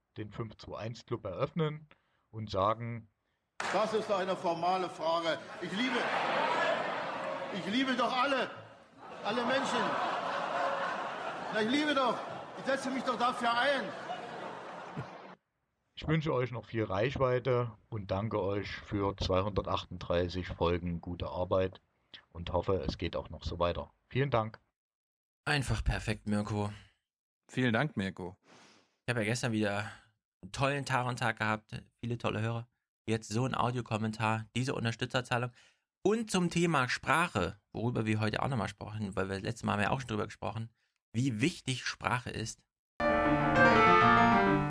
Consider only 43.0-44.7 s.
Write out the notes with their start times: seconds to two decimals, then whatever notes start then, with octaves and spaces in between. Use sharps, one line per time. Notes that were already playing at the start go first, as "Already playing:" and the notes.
Already playing: D#2 D5
43.09 A3
43.25 D3
43.39 D#2
43.55 A#2 C5
43.65 A#4
43.71 A3 A4
43.86 F3
44.01 A#2
44.17 A#3
44.32 G3
44.46 D3